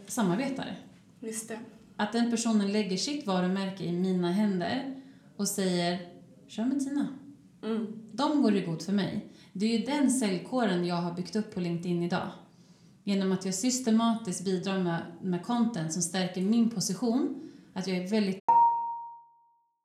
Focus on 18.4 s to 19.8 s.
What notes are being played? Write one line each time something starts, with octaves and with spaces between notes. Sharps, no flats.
A#5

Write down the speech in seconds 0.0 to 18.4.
samarbetar. Just det. Att den personen lägger sitt varumärke i mina händer och säger Kör med Tina. Mm. De går i god för mig. Det är ju den säljkåren jag har byggt upp på LinkedIn idag. Genom att jag systematiskt bidrar med, med content som stärker min position, att jag är väldigt